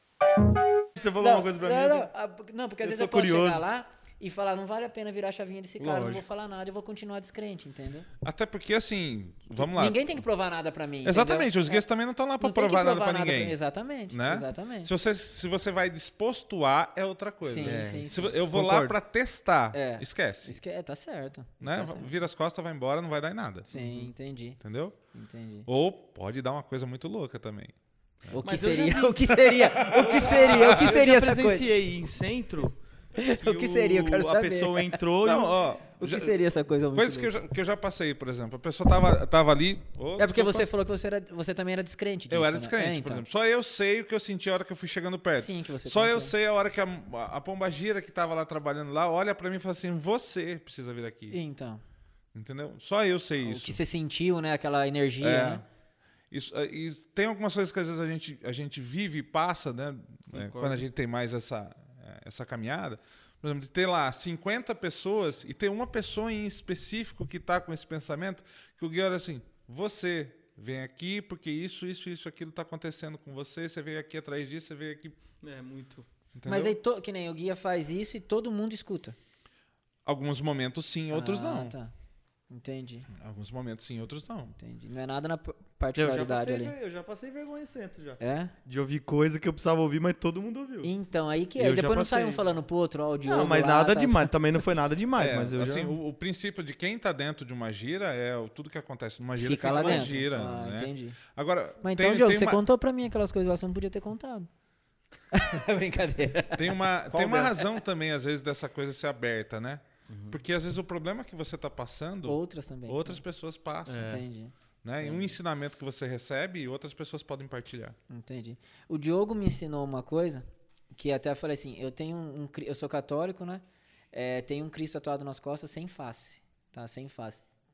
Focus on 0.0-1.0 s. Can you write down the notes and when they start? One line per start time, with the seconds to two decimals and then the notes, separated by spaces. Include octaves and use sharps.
0.21 D5 F#5 G5 D6
0.37 F2 A#2 G#3
0.55 G#4 F#5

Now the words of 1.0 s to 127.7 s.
Você falou uma coisa pra não, mim. Não, porque- não, porque às Eu vezes eu posso curioso. chegar lá e falar, não vale a pena virar a chavinha desse cara, não vou Lógico. falar nada, eu vou continuar descrente, entendeu? Até porque, assim, vamos lá. Ninguém tem que provar nada pra mim. Exatamente, entendeu? os guias também não estão lá pra Não tem que provar nada pra mim. ninguém. Exatamente, né? exatamente. Se você, se você vai disposto a, é outra coisa. Sim, É. sim, Se sim. eu vou lá Concordo. pra testar, É. esquece. Isso que é, tá certo. Né? Tá certo. Vira as costas, vai embora, não vai dar em nada. Sim, entendi, Entendeu? entendi. Ou pode dar uma coisa muito louca também. O que Mas eu já seria? O que seria? O que seria? O que seria eu essa coisa? presenciei em centro. O que seria? Eu quero A saber. pessoa entrou e. Não, ó. O que já- seria essa coisa? Coisas que eu, já, que eu já passei, por exemplo. A pessoa tava, tava ali. ô, É porque desculpa. você falou que você, era, você também era descrente disso, Eu era né? descrente, É, por então. exemplo. Só eu sei o que eu senti a hora que eu fui chegando perto. Sim, que você Só eu contou. sei a hora que a, a pomba gira que tava lá trabalhando lá olha pra mim e fala assim: você precisa vir aqui. Então, Entendeu? Só eu sei o isso. que você sentiu, né? Aquela energia, É. né? Isso, é, e tem algumas coisas que às vezes a gente, a gente vive e passa, né? É, quando a gente tem mais essa, é, essa caminhada. Por exemplo, de ter lá 50 pessoas e ter uma pessoa em específico que está com esse pensamento, que o guia olha assim, você vem aqui porque isso, isso, isso, aquilo está acontecendo com você, você veio aqui atrás disso, você veio aqui. É, muito. Entendeu? Mas aí, to- que nem o guia faz isso e todo mundo escuta. Alguns momentos sim, outros Ah, não. Tá. Entendi, Alguns momentos sim, outros não. entendi. Não é nada na p- Eu já, particularidade passei, ali. eu já passei vergonha em centro já. É? De ouvir coisa que eu precisava ouvir, mas todo mundo ouviu. Então, aí que Eu é. já Depois não passei. sai um falando pro outro, ó, o Diogo não, mas lá, nada tá- demais. Também não foi nada demais, É, mas eu assim, já... o, o princípio de quem está dentro de uma gira é tudo que acontece numa gira Fica lá numa dentro. gira. Ah, né? entendi. Agora, Mas então, tem, Diogo, tem você uma, contou pra mim aquelas coisas lá, você não podia ter contado. Brincadeira. tem uma, Qual tem uma razão também, às vezes, dessa coisa ser aberta, né? Uhum. Porque às vezes o problema que você está passando, Outras também. outras pessoas passam. É. Entendi. Né? E um ensinamento que você recebe, outras pessoas podem partilhar. Entendi. O Diogo me ensinou uma coisa que até eu falei assim, eu tenho um, cri- eu sou católico, né? É, tenho um Cristo atuado nas costas sem face, tá? Sem face.